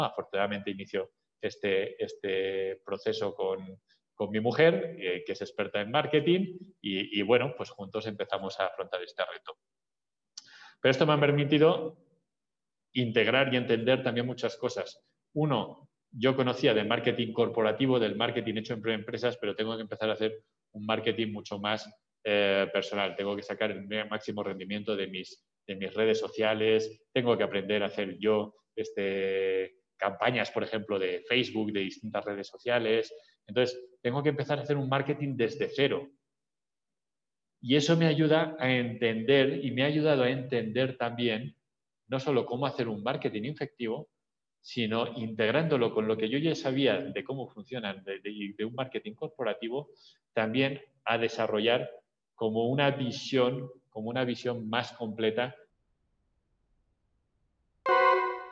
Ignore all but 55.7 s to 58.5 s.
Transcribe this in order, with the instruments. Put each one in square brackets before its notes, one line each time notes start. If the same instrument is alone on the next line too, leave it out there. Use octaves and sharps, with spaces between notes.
[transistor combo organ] C5
F#4
B4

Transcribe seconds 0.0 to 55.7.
Afortunadamente inicio este, este proceso con, mi mujer, eh, que es experta en marketing, y, y bueno, pues juntos empezamos a afrontar este reto. Pero esto me ha permitido integrar y entender también muchas cosas. Uno, yo conocía del marketing corporativo, del marketing hecho en empresas, pero tengo que empezar a hacer un marketing mucho más eh, personal. Tengo que sacar el máximo rendimiento de mis, de mis redes sociales, tengo que aprender a hacer yo este, campañas, por ejemplo, de Facebook, de distintas redes sociales. Entonces, tengo que empezar a hacer un marketing desde cero. Y eso me ayuda a entender y me ha ayudado a entender también no solo cómo hacer un marketing efectivo, sino integrándolo con lo que yo ya sabía de cómo funciona de, un marketing corporativo, también a desarrollar como una visión, como una visión más completa